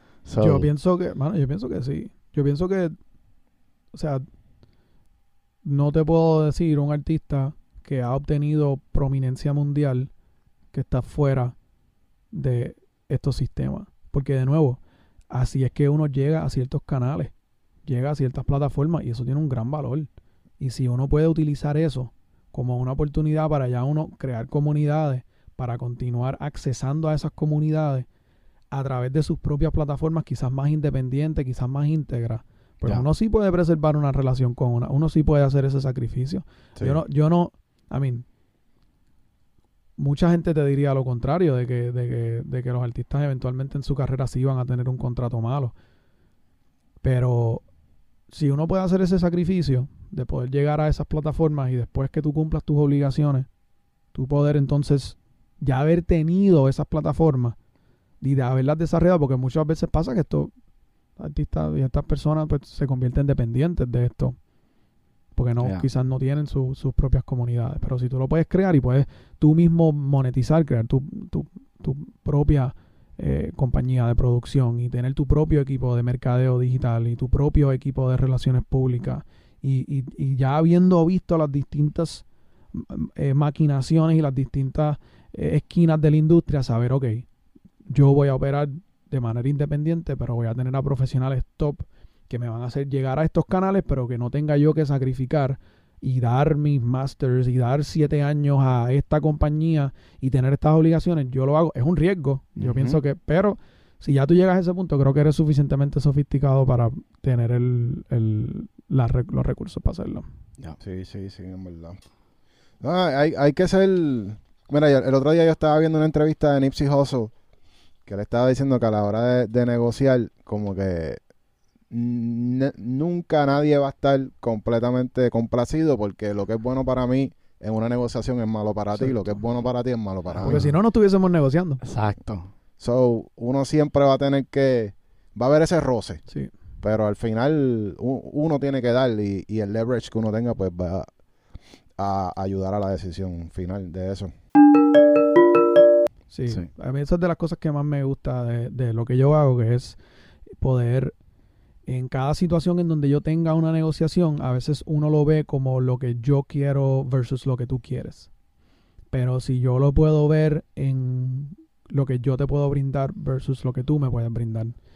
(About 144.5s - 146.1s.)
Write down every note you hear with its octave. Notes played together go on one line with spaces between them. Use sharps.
D4
A#4
D5
A#4
F4
A#4
D5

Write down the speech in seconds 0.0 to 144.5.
So, Yo pienso que, mano, yo pienso que sí. Yo pienso que, o sea, no te puedo decir un artista que ha obtenido prominencia mundial que está fuera de estos sistemas. Porque de nuevo, así es que uno llega a ciertos canales, llega a ciertas plataformas y eso tiene un gran valor. Y si uno puede utilizar eso como una oportunidad para ya uno crear comunidades, para continuar accesando a esas comunidades, a través de sus propias plataformas, quizás más independientes, quizás más íntegras. Pues Ya. uno sí puede preservar una relación con una, uno sí puede hacer ese sacrificio. Sí. Yo no, yo no, I mean, mucha gente te diría lo contrario, de que, de que, de que los artistas eventualmente en su carrera sí van a tener un contrato malo. Pero si uno puede hacer ese sacrificio de poder llegar a esas plataformas y después que tú cumplas tus obligaciones, tú poder entonces ya haber tenido esas plataformas y de haberlas desarrollado, porque muchas veces pasa que estos artistas y estas personas pues se convierten dependientes de esto. Porque no, quizás no tienen su- sus propias comunidades. Pero si tú lo puedes crear y puedes tú mismo monetizar, crear tu, tu, tu propia eh, compañía de producción y tener tu propio equipo de mercadeo digital y tu propio equipo de relaciones públicas y, y, y ya habiendo visto las distintas mm, eh, maquinaciones y las distintas eh, esquinas de la industria, saber, ok, yo voy a operar de manera independiente, pero voy a tener a profesionales top que me van a hacer llegar a estos canales, pero que no tenga yo que sacrificar y dar mis masters y dar siete años a esta compañía y tener estas obligaciones, yo lo hago. Es un riesgo, yo pienso que, pero si ya tú llegas a ese punto, creo que eres suficientemente sofisticado para tener el, el- la los recursos para hacerlo. Sí, sí, sí, en verdad. No, hay, hay que ser... Mira, yo- el otro día yo estaba viendo una entrevista de Nipsey Hussle que le estaba diciendo que a la hora de, de negociar, como que nunca nadie va a estar completamente complacido porque lo que es bueno para mí en una negociación es malo para ti y lo que es bueno para ti es malo para mí. Porque si no, no estuviésemos negociando. Exacto. So, uno siempre va a tener que... Va a haber ese roce. Sí. Pero al final uno tiene que dar y, y el leverage que uno tenga pues va a ayudar a la decisión final de eso.